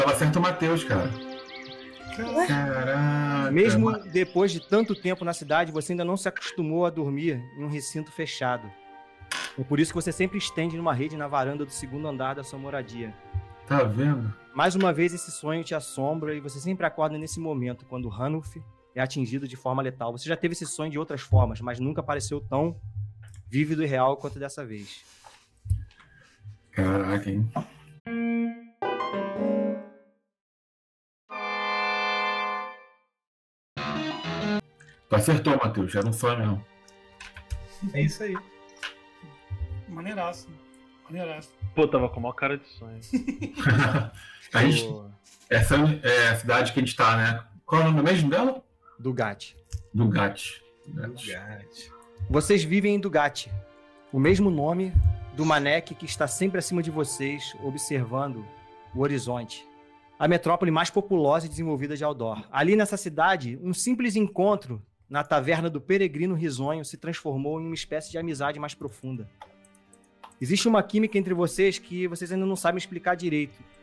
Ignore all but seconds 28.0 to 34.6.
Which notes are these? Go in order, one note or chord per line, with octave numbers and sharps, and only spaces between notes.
A#3
G4 B4
C6
G3
G#3 A#3 C#4
G#3 B3 C5 A5 C6 D6
D2
D#4
B5
E2
G#3